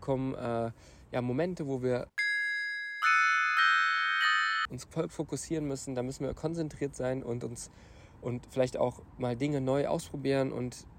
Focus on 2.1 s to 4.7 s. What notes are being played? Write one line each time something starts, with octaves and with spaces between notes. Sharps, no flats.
G#6 C7
D#6 E6 F#6 A6 C#7 D#7
E6 F#6 G6 A#6 G7
D#6 A6 A#6 F#7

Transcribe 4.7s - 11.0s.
uns voll fokussieren müssen, da müssen wir konzentriert sein und uns und vielleicht auch mal Dinge neu ausprobieren und